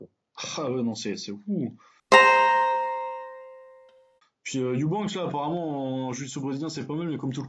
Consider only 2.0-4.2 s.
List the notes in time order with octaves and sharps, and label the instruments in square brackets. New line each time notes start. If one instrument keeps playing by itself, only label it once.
[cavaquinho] C5 A#5